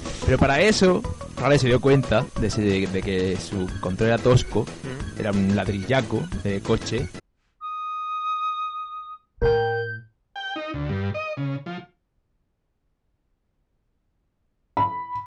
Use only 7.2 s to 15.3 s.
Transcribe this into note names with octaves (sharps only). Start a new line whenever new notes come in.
D#6
A2 A#4 G5 G6
G5
D#4
D2
G2
D#5
C#3
F3
B5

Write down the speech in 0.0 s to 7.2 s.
Pero para eso, Raleigh se dio cuenta de, ese- de que su control era tosco, era un ladrillaco de coche.